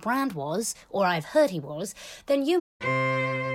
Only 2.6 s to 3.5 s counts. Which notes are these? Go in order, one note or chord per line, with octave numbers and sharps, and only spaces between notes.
C3 C5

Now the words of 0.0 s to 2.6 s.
Brand was, or I've heard he was, then you